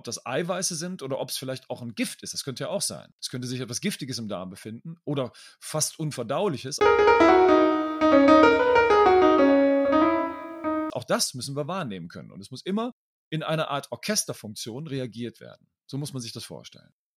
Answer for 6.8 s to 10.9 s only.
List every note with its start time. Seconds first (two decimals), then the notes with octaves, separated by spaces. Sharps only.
6.81 G#4
6.85 A#4
6.99 G#4
7.07 A#4
7.20 E4
7.28 F#4
7.48 D#4
8.01 D#4
8.12 C#4
8.28 D#4
8.43 A#4
8.59 B4
8.75 A#4
8.90 G#4
9.06 F#4
9.22 D#4
9.38 C#4
9.85 C#4
9.92 D#4
10.01 E4
10.64 D#4